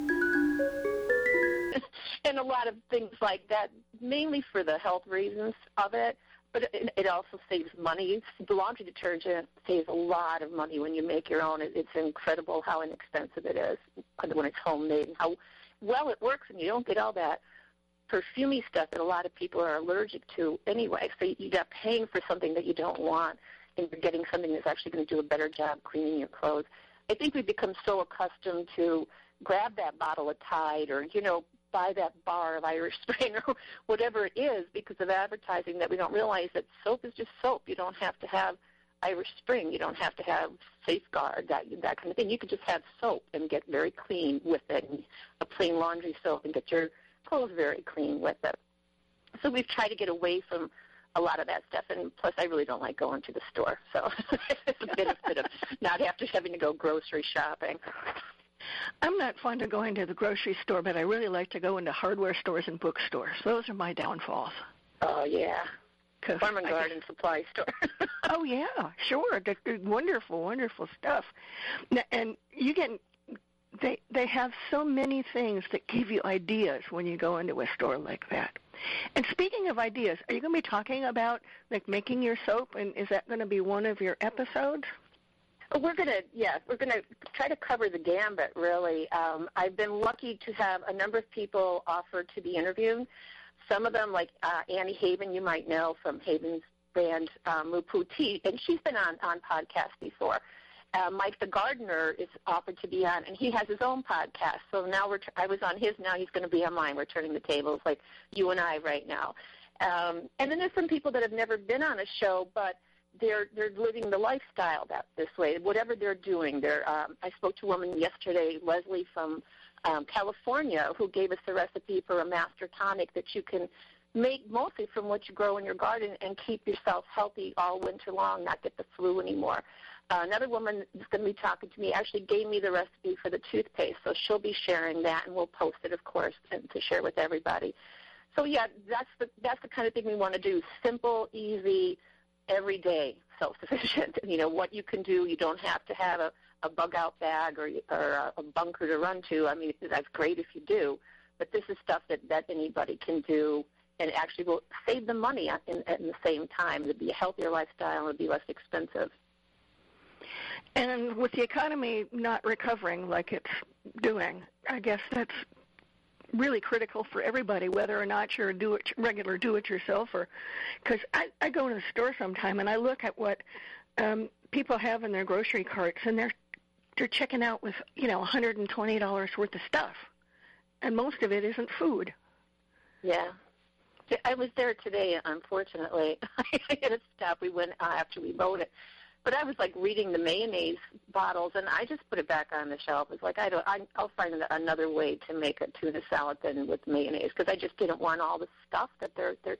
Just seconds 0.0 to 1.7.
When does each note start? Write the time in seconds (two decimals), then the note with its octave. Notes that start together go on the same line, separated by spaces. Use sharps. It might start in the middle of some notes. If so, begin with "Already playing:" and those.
Already playing: D4
0.09 F4 G#6
0.21 F#6
0.33 D4 G#6
0.59 C#5
0.85 G#4
1.09 B4 A6
1.26 B6
1.34 F4
1.43 G#6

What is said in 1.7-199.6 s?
and and a lot of things like that, mainly for the health reasons of it. But it, it also saves money. The laundry detergent saves a lot of money when you make your own. It, it's incredible how inexpensive it is when it's homemade and how well it works, and you don't get all that perfumey stuff that a lot of people are allergic to anyway. So you got paying for something that you don't want, and you're getting something that's actually going to do a better job cleaning your clothes. I think we've become so accustomed to grab that bottle of Tide or you know buy that bar of Irish Spring or whatever it is because of advertising that we don't realize that soap is just soap. You don't have to have Irish Spring. You don't have to have Safeguard that that kind of thing. You could just have soap and get very clean with it, and a plain laundry soap, and get your clothes very clean with it. So we've tried to get away from a lot of that stuff, and plus I really don't like going to the store, so it's a benefit of not after having to go grocery shopping. I'm not fond of going to the grocery store, but I really like to go into hardware stores and bookstores. Those are my downfalls. Oh yeah, Farm and Garden Supply Store. oh yeah, sure. Wonderful, wonderful stuff. And you get they they have so many things that give you ideas when you go into a store like that. And speaking of ideas, are you going to be talking about like making your soap and is that going to be one of your episodes? We're going to, yeah, we're going to try to cover the gambit, really. Um, I've been lucky to have a number of people offer to be interviewed. Some of them, like uh, Annie Haven, you might know from Haven's brand um, Tea, and she's been on on podcasts before. Uh, Mike the gardener is offered to be on, and he has his own podcast. So now we're t- I was on his, now he's going to be on mine. We're turning the tables like you and I right now. Um, and then there's some people that have never been on a show, but they're they're living the lifestyle that this way. Whatever they're doing, they're. Um, I spoke to a woman yesterday, Leslie from um, California who gave us the recipe for a master tonic that you can make mostly from what you grow in your garden and keep yourself healthy all winter long, not get the flu anymore. Uh, another woman that's going to be talking to me actually gave me the recipe for the toothpaste, so she'll be sharing that, and we'll post it, of course, and to share with everybody. So yeah, that's the that's the kind of thing we want to do: simple, easy, everyday self-sufficient. You know what you can do. You don't have to have a a bug out bag or, or a bunker to run to. I mean, that's great if you do, but this is stuff that, that anybody can do and actually will save them money in, the same time. It'd be a healthier lifestyle and it'd be less expensive. And with the economy not recovering like it's doing, I guess that's really critical for everybody, whether or not you're a do it regular do-it-yourselfer. because I, I go to the store sometime and I look at what um, people have in their grocery carts and they're they're checking out with you know $120 worth of stuff, and most of it isn't food. Yeah, I was there today. Unfortunately, I had to stop. We went uh, after we mowed it, but I was like reading the mayonnaise bottles, and I just put it back on the shelf. It's like I don't. I, I'll find another way to make a tuna salad than with mayonnaise because I just didn't want all the stuff that they're they're